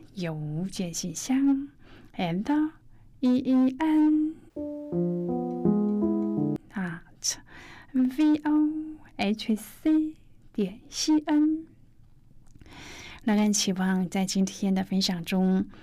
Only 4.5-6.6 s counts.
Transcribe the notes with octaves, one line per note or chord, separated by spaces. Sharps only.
D4
F3
B3
G#3
E4
D3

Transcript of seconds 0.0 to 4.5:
邮件信箱，and e e n